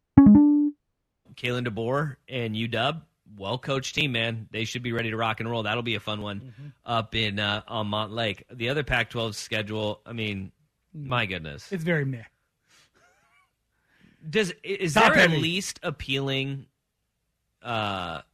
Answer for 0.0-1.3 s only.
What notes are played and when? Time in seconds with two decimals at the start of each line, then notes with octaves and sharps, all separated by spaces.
0.18 C#4
0.26 G#3
0.35 D4